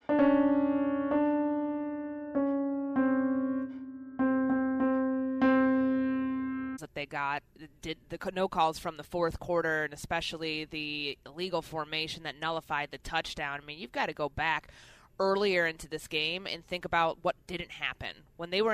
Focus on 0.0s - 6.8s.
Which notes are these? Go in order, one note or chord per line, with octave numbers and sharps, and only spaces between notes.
D4
C#4
D4
C#4
C4
C4
C4
C4
C4